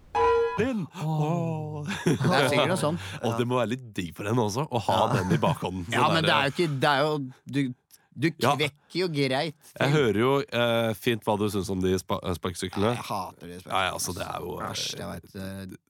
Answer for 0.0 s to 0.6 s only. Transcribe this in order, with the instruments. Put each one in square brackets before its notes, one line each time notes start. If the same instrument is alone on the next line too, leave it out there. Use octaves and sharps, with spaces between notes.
[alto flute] A#4 [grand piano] G#5 B5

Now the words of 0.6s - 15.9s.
blind! Åh. Det er sikkert noe sånn. Og det må være litt digg for henne også, å ha den i bakhånden. Ja, men men det er jo ikke Det er jo Du, du Ja. kvekker jo greit. Jeg hører jo eh, fint hva du syns om de spa sparkesyklene. Jeg hater de Ja, ja, altså, det er jo Æsj, jeg veit.